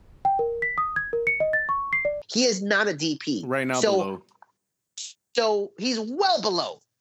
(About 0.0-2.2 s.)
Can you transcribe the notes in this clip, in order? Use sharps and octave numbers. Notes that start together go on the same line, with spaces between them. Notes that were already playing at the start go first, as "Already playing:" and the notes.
G5
A#4
B6
D#6
G#6
A#4
C#7
D#5
A6
C#6
C7
D5